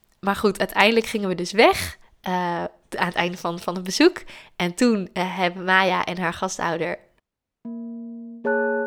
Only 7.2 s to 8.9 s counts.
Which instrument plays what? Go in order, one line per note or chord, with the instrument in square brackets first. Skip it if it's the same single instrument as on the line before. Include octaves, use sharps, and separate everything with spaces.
[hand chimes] A#3
A#3 G#4 C#5 A5 F#6